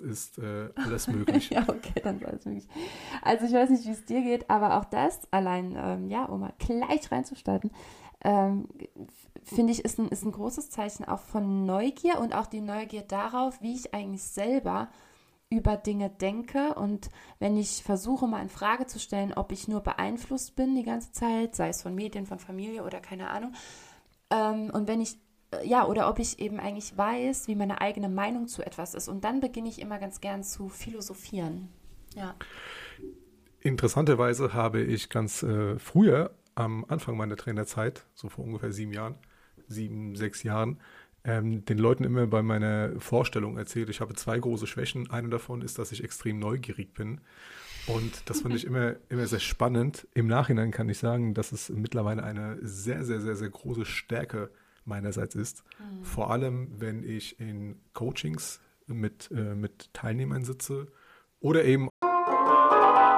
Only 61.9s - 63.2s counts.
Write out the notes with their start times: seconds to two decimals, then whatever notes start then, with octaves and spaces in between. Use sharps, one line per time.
62.02 F4
62.27 A3 C#4 C5
62.46 A3 D4
62.70 B3 G#4 D5
62.81 B4 D#5 G5 B5
62.96 B4 E5 G5 A5